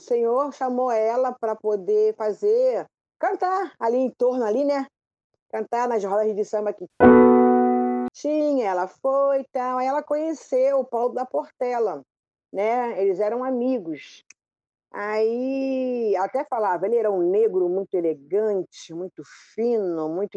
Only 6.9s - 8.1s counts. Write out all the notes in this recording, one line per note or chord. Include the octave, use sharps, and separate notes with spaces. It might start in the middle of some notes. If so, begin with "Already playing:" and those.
B3 F#4 A4 B4